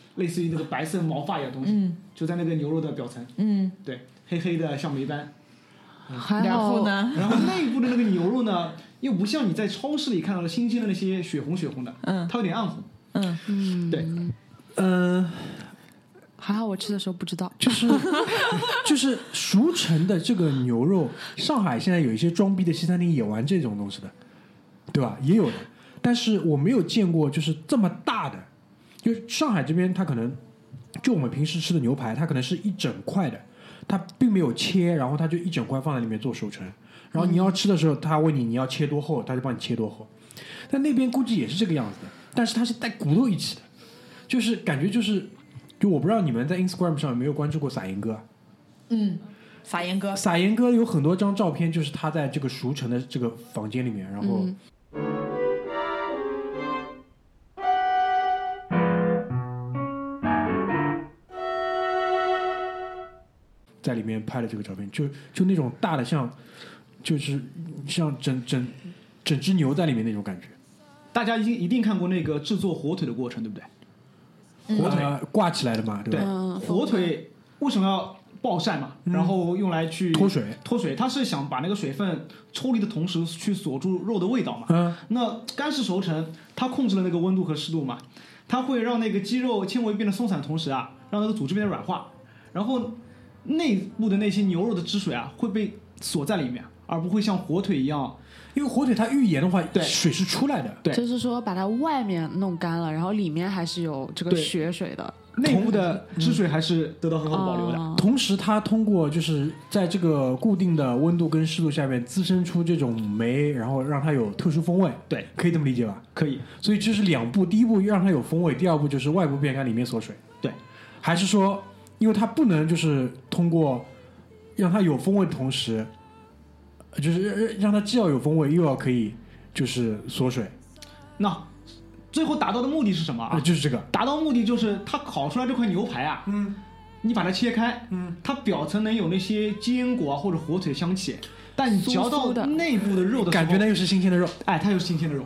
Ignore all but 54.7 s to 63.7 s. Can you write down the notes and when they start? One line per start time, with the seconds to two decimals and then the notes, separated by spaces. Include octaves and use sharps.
54.93 D3 D#3 A3 B3 F4 C#5
55.24 B3 G4 B4
55.65 E4 G4 D5 F5 A#5
56.10 C4 C#4 G4 G#4
56.53 D3 C4 D4 C5 C6
57.58 G4 F#5
58.71 F3 G#3 B3 F4 B4 D5
59.30 B2
59.75 C#4
60.22 F#2 A#3 D#4 E5 G#5
60.46 G3 C#4 E4 F#4 G4 A4
60.68 D3 E4 F4 A#4
61.32 F#4 E5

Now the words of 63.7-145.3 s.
在里面拍的这个照片，就就那种大的像，就是像整整整只牛在里面那种感觉。大家一定一定看过那个制作火腿的过程，对不对？火腿，呃挂起来的嘛，对对吧？嗯，火腿为什么要暴晒嘛？然后用来去脱水。脱水，它是想把那个水分抽离的同时去锁住肉的味道嘛。嗯，那干式熟成，它控制了那个温度和湿度嘛，它会让那个肌肉纤维变得松散，同时啊，让那个组织变得软化，然后内部的那些牛肉的汁水啊会被锁在里面，而不会像火腿一样，因为火腿它预盐的话，对水是出来的。对就是说把它外面弄干了，然后里面还是有这个血水的。内部的汁水还是得到很好的保留的。哦同时，它通过就是在这个固定的温度跟湿度下面滋生出这种酶，然后让它有特殊风味，对，可以这么理解吧？可以，所以这是两步，第一步让它有风味，第二步就是外部变干，里面锁水。对，还是说，因为它不能就是通过让它有风味的同时，呃就是让让它既要有风味，又要可以就是锁水，那最后达到的目的是什么啊，啊？就是这个。达到目的就是它烤出来这块牛排啊，嗯你把它切开，嗯，它表层能有那些坚果啊或者火腿香气，但你嚼到内部的肉的时候，感觉呢又是新鲜的肉，哎，它又是新鲜的肉。